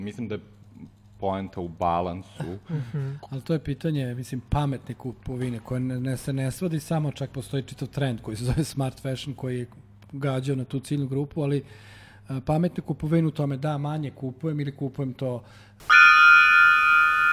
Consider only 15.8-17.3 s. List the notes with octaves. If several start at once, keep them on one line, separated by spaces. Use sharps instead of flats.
D#6 F6 F#6 A6 D7 D#7